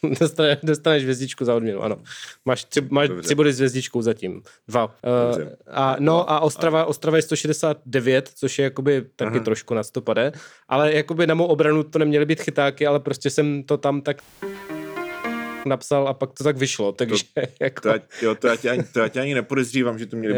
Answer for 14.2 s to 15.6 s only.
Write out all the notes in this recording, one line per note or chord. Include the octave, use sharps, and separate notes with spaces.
G3
D#3
F4
A#3